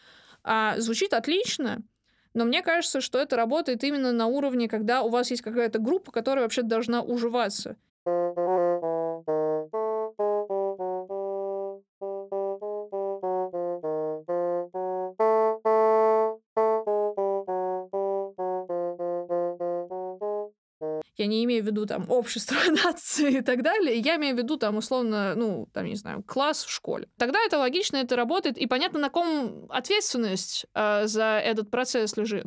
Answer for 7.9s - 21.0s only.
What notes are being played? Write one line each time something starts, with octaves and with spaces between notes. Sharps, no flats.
F3
F3
F#3
F3
E3
D#3
A3
G#3
G3
F#3
G3
G3
G3
G#3
G3
F#3
F3
D#3
F3
F#3
A3
A3
A3
G#3
G3
F#3
G3
F#3
F3
F3
F3
F3
F#3
G#3
D#3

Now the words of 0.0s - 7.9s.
А, звучит отлично, но мне кажется, что это работает именно на уровне, когда у вас есть какая-то группа, которая вообще должна уживаться.